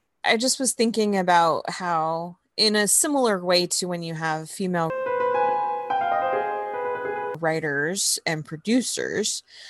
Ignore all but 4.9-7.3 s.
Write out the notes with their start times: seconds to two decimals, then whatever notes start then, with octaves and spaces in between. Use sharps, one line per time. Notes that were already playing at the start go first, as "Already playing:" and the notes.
Already playing: C5
5.06 B4
5.20 B4
5.34 G#5
5.48 G#5
5.90 G5
6.01 F5
6.12 D#5
6.22 C5
6.33 G#4
6.73 B4
6.85 B4
6.95 B4
7.05 G#4
7.16 B4